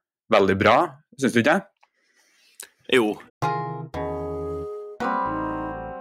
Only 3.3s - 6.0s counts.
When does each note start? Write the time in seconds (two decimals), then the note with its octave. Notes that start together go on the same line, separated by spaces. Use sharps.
3.42 C3 D#3 E3 F4 G#4 A#4
3.94 E2 B2 D#3 C#4 G#4
5.00 F#3 G3 A#3 C4 B4
5.26 A1 D#4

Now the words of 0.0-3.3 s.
veldig bra, syns du ikke? Jo,